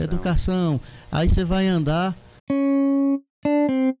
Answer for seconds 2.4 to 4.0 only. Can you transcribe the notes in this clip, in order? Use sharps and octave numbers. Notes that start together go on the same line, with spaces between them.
C#4
D4
C4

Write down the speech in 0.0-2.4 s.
educação. Aí você vai andar,